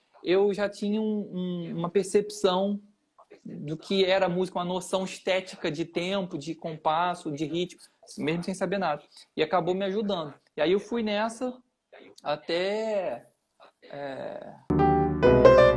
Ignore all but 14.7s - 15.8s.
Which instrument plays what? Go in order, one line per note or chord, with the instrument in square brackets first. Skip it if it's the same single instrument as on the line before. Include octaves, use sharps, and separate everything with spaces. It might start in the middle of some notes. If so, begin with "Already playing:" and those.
Already playing: [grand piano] D#2 D3 F#3
G4
C2 B2 G#3 B4
C5
D5